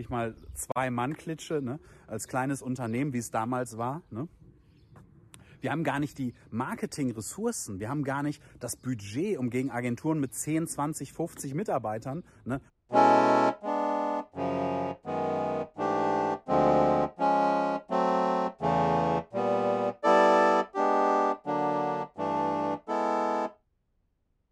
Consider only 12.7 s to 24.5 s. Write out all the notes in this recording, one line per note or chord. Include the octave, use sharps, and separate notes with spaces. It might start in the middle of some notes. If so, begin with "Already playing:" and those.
B2 G#3 C#4 E4 A4
G#3 B3 D4
F#2 C#3 F3
F#2 D#3 G#3 B3
G#2 E3 A3 D4 G4
D2 D3 F3 G#3 C4
F3 G#3 C#4
F#3 A3 C4
E2 C#3 E3 A3
A#2 G3 B3
G3 B3 E4 A4 D5
G#3 B3 D4 G4
D3 F#3 A#3 D4
G2 E3 A3 D4
G#3 B3 E4 A4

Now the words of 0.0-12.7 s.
ich mal, Zwei-Mann-Klitsche, ne, als kleines Unternehmen, wie es damals war, ne, wir haben gar nicht die Marketing-Ressourcen. Wir haben gar nicht das Budget, um gegen Agenturen mit 10, 20, 50 Mitarbeitern ne,